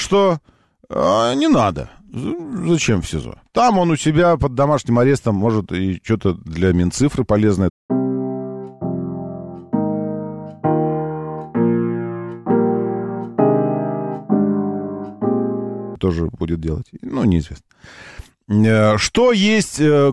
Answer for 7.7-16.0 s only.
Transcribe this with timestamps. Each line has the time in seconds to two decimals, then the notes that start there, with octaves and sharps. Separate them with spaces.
7.90 C3 G3 C4
8.81 F2 C3 G3
9.73 G#2 D#3 A#3 D#4
10.63 D#2 D#3 A#3 F4
11.55 A#2 F3 A#3
12.46 A#1 A#2 G3 A#3
13.38 C3 D#3 G#3 D4 G#4
14.29 G#1 G#2 G3 D4
15.21 A#2 G#3 C4 G4